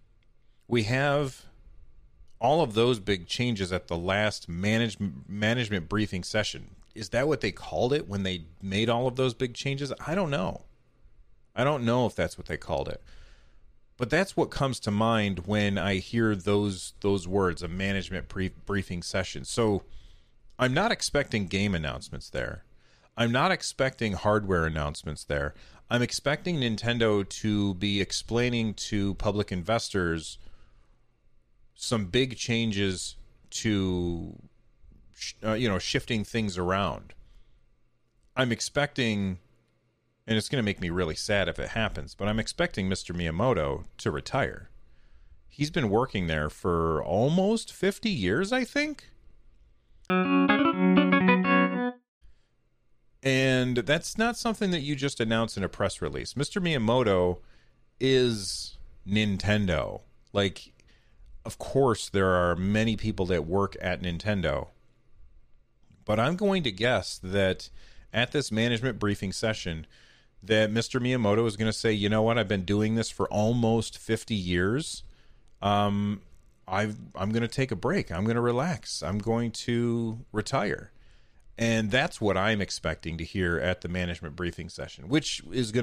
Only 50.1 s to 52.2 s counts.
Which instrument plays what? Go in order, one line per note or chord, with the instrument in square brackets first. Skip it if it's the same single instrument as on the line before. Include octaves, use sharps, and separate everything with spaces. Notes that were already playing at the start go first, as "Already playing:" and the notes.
Already playing: [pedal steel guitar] F#3
C#4
G#3 C#4 G#4
D4
E4
F#3
C#4 D4
C#4 C#5
F#3
B3 B4
B3 C#4 C#5